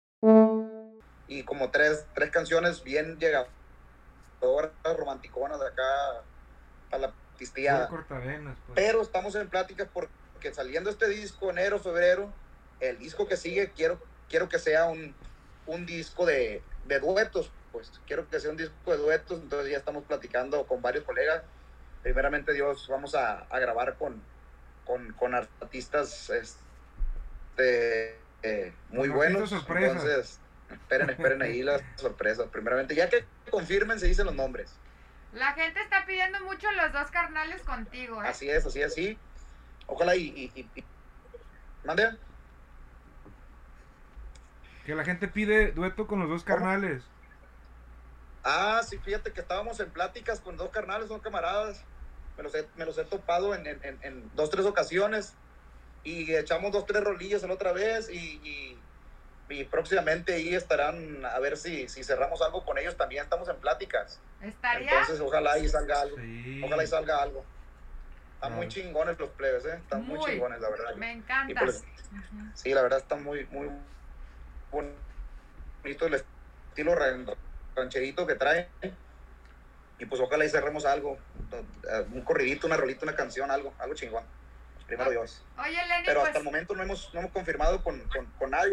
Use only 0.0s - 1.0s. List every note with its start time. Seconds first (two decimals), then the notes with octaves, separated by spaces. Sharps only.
0.23 A3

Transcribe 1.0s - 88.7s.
y como tres, tres canciones bien llegadoras, romanticonas de acá a la pisteada. pues. Pero estamos en pláticas porque saliendo este disco, enero, febrero, el disco que sigue, quiero, quiero que sea un, un disco de, de duetos, pues quiero que sea un disco de duetos, entonces ya estamos platicando con varios colegas. Primeramente Dios, vamos a, a grabar con, con, con artistas este, eh, muy Con buenos. Entonces, esperen, esperen ahí las sorpresas. Primeramente, ya que confirmen, se dicen los nombres. La gente está pidiendo mucho los dos carnales contigo, ¿eh? Así es, así es, sí. Ojalá y... y, y- y- ¿Mande? Que la gente pide dueto con los dos carnales. Ah, sí, fíjate que estábamos en pláticas con dos carnales, son camaradas. Me los he, me los he topado en, en- en- en dos, tres ocasiones. Y echamos dos, tres rolillas la otra vez. Y, y- y próximamente ahí estarán a ver si, si cerramos algo con ellos. También estamos en pláticas. ¿Estaría? Entonces, ojalá y salga algo. Sí. Ojalá y salga algo. Están Ah. muy chingones los plebes, ¿eh? Están muy, Muy. chingones, la verdad. Me encanta. pues. Sí, la verdad está muy, muy bonito el estilo ran- rancherito que trae. Y pues ojalá y cerremos algo, un corridito, una rolita, una canción, algo, algo chingón. Primero Ah. Dios. Oye, Lenny, Pero pues... hasta el momento no hemos, no hemos confirmado con, con, con nadie.